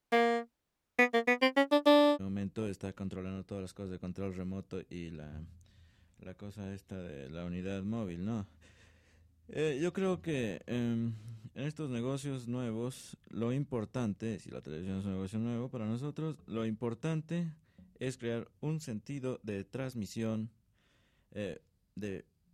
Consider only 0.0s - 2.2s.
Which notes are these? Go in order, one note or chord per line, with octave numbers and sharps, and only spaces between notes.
A#3
B3
A#3
B3
C4
C#4
D4
D4